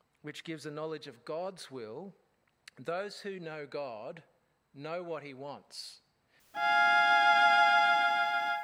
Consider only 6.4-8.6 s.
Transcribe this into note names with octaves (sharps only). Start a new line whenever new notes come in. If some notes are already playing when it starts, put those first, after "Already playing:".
F5 G#5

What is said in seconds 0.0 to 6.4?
which gives a knowledge of God's will, those who know God know what He wants